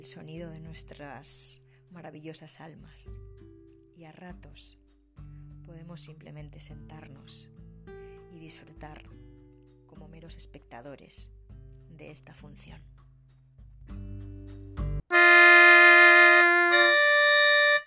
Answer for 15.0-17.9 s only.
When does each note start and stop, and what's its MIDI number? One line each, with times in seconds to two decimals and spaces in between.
15.13 16.92 65
15.13 16.40 75
16.71 17.76 74
16.71 17.76 94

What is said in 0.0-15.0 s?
sonido de nuestras maravillosas almas. Y a ratos podemos simplemente sentarnos y disfrutar como meros espectadores de esta función.